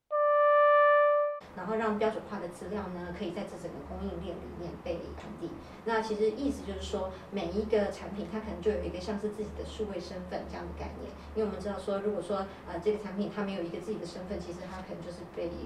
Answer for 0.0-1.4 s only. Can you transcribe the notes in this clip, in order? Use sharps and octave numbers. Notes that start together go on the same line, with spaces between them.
D5